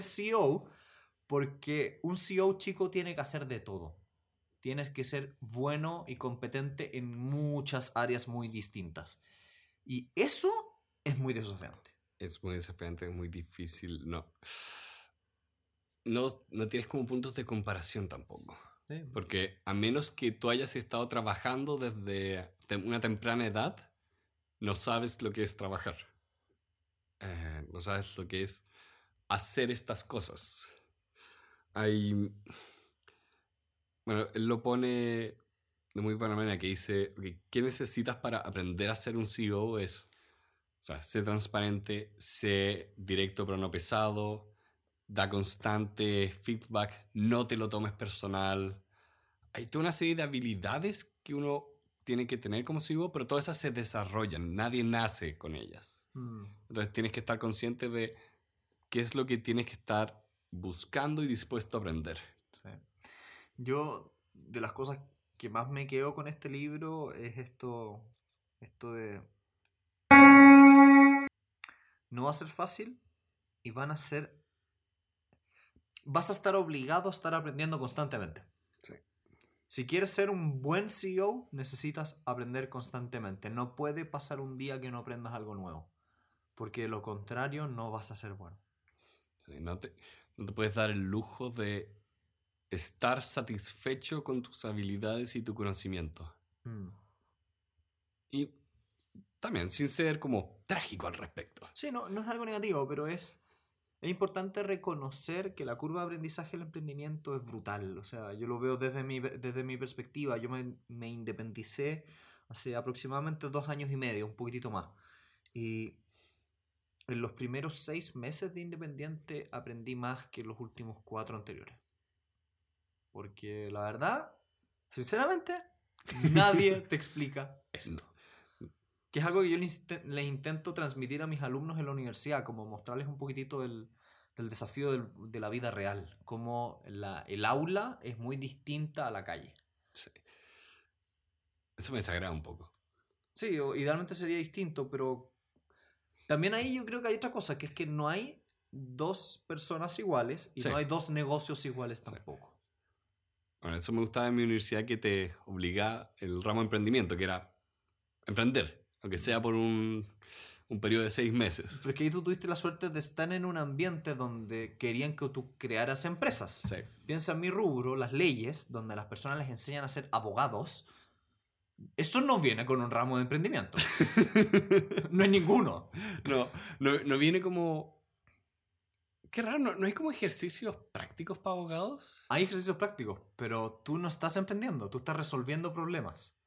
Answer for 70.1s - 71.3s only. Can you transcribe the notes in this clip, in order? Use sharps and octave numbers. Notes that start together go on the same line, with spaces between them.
C#4